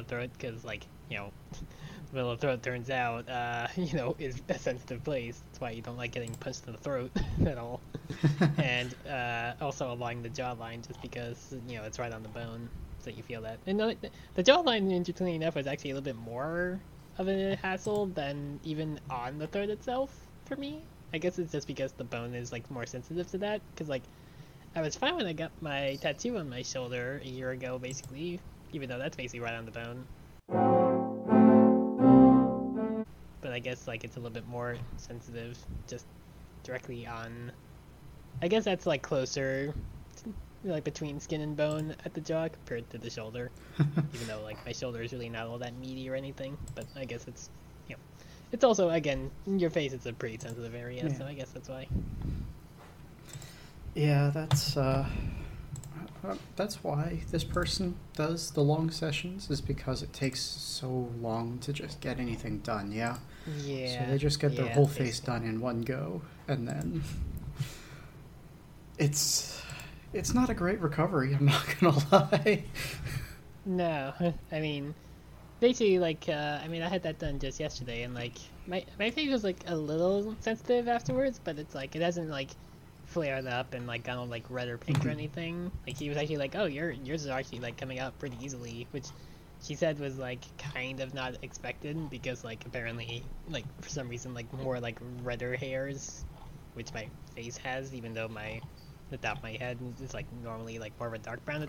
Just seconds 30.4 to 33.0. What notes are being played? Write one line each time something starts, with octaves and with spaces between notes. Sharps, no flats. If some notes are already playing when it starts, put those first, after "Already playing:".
A2 F#3 A3 C4
A2 F#3 A3 C4
C2 A#2 G3 C4
A3